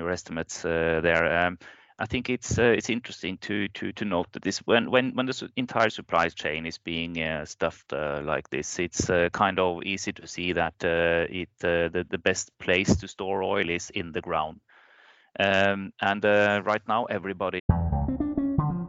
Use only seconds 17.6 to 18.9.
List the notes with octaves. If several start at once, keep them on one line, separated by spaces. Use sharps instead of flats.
E2
C#2
C4
D4
C#4
D3
F3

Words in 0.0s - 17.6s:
your estimates uh, there, um, I think it's uh, it's interesting to to to note that this when when when the entire supply chain is being uh, stuffed like this, it's kind of easy to see that it the best place to store oil is in the ground. Um, and right now, everybody